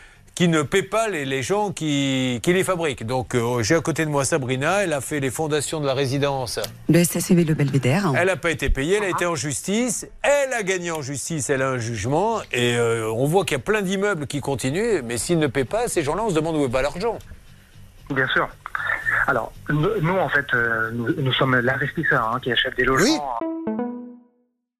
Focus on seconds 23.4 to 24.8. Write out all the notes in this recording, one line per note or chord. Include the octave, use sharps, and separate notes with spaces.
E4
A3
B3